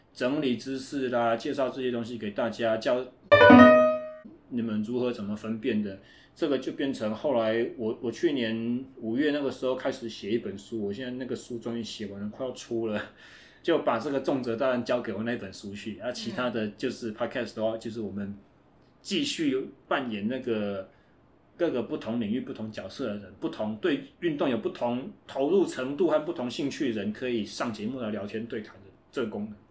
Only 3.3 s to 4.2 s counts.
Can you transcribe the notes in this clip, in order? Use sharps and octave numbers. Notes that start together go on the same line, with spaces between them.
D5
B4
B3
D#5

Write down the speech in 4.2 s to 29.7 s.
你们如何怎么分辨的？这个就变成后来我我去年五月那个时候开始写一本书，我现在那个书终于写完了，快要出了，就把这个重责大任交给我那本书去。啊、其他的就是 podcast 的话，就是我们 继续扮演那个各个不同领域、不同角色的人，不同对运动有不同投入程度和不同兴趣的人，可以上节目来聊天对谈的这个功能。